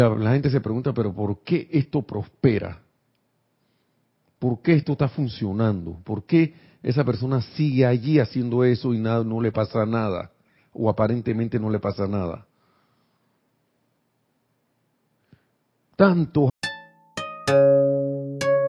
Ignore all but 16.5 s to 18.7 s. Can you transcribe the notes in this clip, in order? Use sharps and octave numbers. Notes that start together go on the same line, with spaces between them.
A5
D#5
C#3
C#5